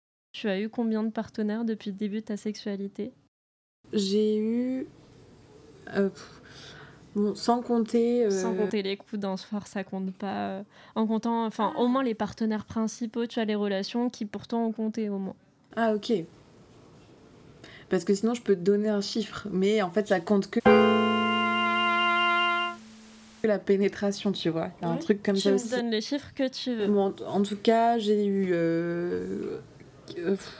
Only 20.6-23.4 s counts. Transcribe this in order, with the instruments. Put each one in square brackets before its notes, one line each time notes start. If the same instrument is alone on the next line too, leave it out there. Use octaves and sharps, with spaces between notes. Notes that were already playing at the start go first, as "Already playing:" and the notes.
[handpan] A3 [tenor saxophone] F4 [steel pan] G#4 B4 G5